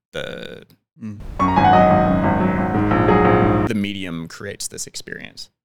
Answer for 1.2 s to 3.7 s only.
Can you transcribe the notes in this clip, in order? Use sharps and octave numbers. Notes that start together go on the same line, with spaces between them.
F#2 C#6
A#5
G#1 G#5
F#5
F#3 D#5
G#1
F#2
G#1
F#3
G#1
G#2
A#1
F#3 G#4
A#1
G#2